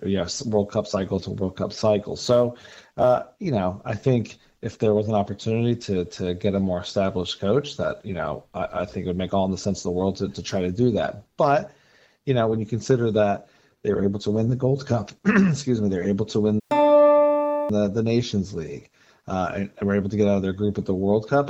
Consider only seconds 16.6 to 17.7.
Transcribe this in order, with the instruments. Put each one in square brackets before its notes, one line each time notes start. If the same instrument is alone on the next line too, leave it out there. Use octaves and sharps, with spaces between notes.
[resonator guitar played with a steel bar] D4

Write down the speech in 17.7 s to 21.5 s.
the the Nations League, uh, and, were able to get out of their group at the World Cup.